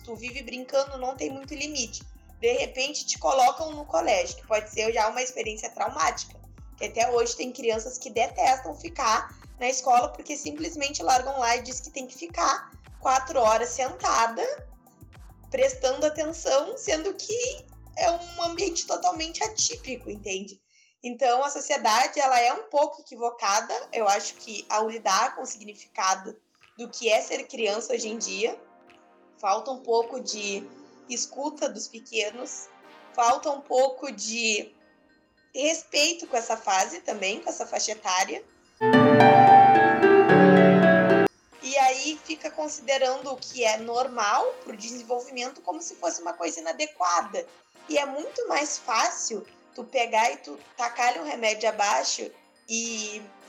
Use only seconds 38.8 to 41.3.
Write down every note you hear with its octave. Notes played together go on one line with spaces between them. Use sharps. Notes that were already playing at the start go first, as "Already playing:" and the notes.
Already playing: B2 A4
B2 D3 D5
G5
A4
E4
G4
D3 F#3 C#5
E5
E4
G4